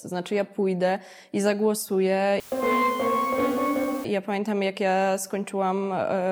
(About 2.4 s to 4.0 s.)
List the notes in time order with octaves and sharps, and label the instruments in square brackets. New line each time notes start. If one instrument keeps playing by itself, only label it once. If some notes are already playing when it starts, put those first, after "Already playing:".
[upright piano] C4
[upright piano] A3 B3 [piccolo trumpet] C6
[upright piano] A#3 C4 [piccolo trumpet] C#6
[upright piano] C4
[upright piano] B3 C#4 [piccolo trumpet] C#6
[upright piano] C4 D4
C4 D4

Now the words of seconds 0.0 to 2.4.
To znaczy ja pójdę i zagłosuję.